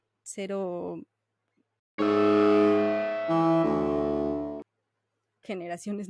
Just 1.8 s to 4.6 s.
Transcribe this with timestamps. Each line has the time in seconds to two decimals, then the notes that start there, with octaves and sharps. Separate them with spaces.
1.99 G#2 C#5 E5
3.29 E3
3.64 D2